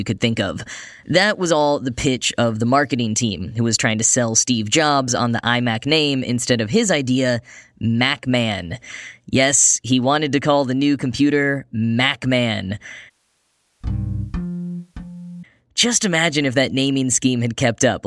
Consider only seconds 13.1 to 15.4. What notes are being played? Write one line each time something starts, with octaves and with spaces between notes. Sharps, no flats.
B1 G2
F3
F3